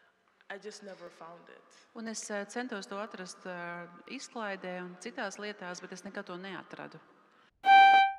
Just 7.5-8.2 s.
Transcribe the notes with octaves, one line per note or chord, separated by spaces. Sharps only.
G5